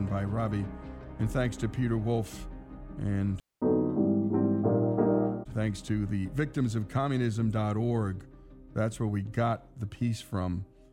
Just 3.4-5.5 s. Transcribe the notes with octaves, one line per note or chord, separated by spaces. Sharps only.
F2 D3 F#3 B3 D#4
G#2 E3 G3 C4
G#2 E3 G3 C4
A#1 A#2 G3 A#3 D#4
A#1 A#2 G3 A#3 D#4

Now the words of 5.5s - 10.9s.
thanks to the victimsofcommunism.org. That's where we got the piece from,